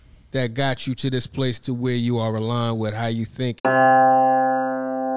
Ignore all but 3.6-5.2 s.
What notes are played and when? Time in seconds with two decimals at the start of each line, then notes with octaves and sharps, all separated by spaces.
3.65 C3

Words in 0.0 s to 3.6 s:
that got you to this place to where you are aligned with how you think